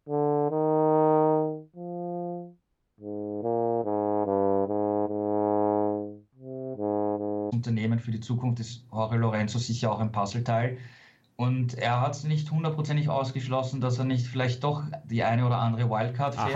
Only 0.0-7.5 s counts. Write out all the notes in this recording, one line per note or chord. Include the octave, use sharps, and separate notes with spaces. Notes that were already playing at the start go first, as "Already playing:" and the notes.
D3
D#3
F3
G#2
A#2
G#2
G2
G#2
G#2
C3
G#2
G#2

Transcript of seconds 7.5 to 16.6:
Unternehmen für die Zukunft, ist Jorge Lorenzo sicher auch ein Puzzleteil. Und er hat es nicht hundertprozentig ausgeschlossen, dass er nicht vielleicht doch die eine oder andere Wildcard fährt.